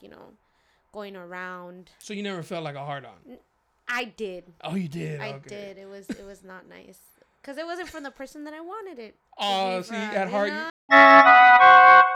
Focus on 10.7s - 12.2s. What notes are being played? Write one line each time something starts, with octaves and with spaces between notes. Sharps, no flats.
C#4 E5 C#6 A6 A#6
F#5 B5 D#6
C5 F#5 C#6